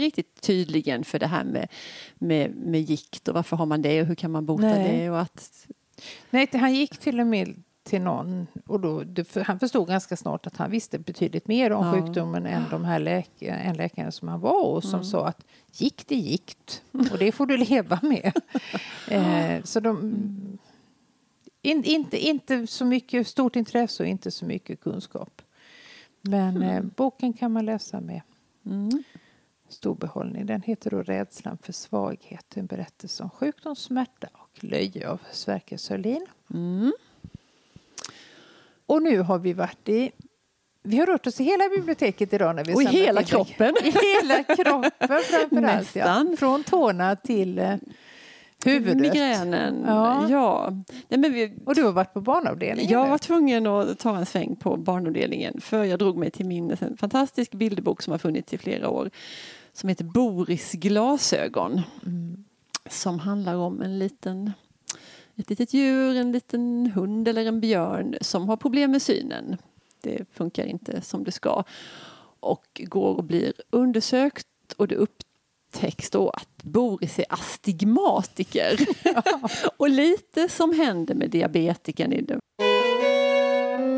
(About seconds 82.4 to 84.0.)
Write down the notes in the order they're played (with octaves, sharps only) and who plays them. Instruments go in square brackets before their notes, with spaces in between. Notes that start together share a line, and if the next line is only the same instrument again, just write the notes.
[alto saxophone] G#3 [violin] B4
[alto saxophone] A#3
[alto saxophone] B3 [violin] C#5
[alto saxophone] C4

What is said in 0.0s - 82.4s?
riktigt tydligen för det här med, med, med gikt och varför har man det och hur kan man bota Nej. det och att Nej, han gick till och med till någon och då, det, han förstod ganska snart att han visste betydligt mer om ja. sjukdomen än de här läk, en läkaren som han var och som mm. sa att gikt är gikt och det får du leva med. eh, så de, in, inte, inte så mycket stort intresse och inte så mycket kunskap. Men mm. eh, boken kan man läsa med mm. stor behållning. Den heter då Rädslan för svaghet. En berättelse om sjukdom, smärta och löje av Sverker Sörlin. Mm. Och nu har vi varit i vi har rört oss i hela biblioteket idag. När vi och i hela kroppen. I hela kroppen framförallt. Ja. Från tårna till eh, huvudet. Migränen, ja. ja. Nej, men vi, och du har varit på barnavdelningen? Jag var tvungen att ta en sväng på barnavdelningen för jag drog mig till minnes en fantastisk bilderbok som har funnits i flera år som heter Boris glasögon. Mm. Som handlar om en liten ett litet djur, en liten hund eller en björn som har problem med synen. Det funkar inte som det ska. Och går och blir undersökt och det upp, text då att Boris är astigmatiker. och lite som händer med diabetikern i, den